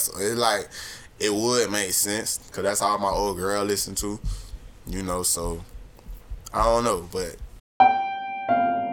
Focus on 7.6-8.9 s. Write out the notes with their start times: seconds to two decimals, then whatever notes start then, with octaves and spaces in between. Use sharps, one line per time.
7.80 G5
8.49 F5